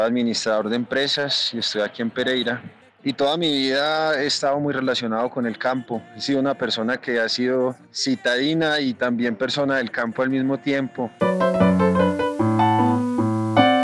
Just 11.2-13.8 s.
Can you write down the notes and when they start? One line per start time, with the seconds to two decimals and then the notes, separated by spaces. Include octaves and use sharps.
11.21 F#3 B4 D5
11.40 C5 E5
11.54 E5
11.60 F#2 B4 D5
11.79 A4 C5
11.95 C5
11.99 D4 B4
12.19 B4
12.39 A2
12.59 F#5 A5
12.79 B3
13.18 A2
13.57 C4 D5 F#5